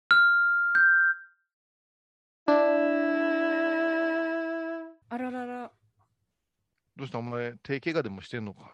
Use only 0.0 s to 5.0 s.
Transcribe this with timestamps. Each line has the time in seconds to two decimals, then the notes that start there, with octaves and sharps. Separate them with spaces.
0.11 F6
0.75 G6
2.48 D4 E4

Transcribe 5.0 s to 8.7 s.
あららら。どうした？お前、手怪我でもしてんのか？